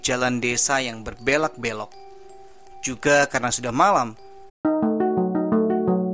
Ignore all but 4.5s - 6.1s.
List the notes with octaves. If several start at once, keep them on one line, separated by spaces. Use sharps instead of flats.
D#4
A3
F#4
F#3
D#4
A3
F#4
F#3